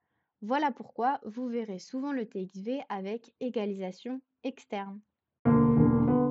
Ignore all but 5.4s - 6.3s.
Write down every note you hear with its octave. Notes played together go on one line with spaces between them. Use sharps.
E1 D2 D3 A#3
E1 E2 D3
D3 B3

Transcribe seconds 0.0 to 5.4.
Voilà pourquoi vous verrez souvent le TXV avec égalisation externe,